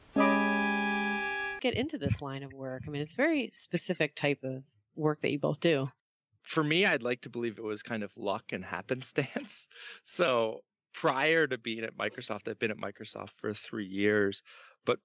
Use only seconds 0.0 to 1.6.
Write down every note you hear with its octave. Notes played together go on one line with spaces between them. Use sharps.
G#3 C#4 G4 D#5 G#5 B5 D6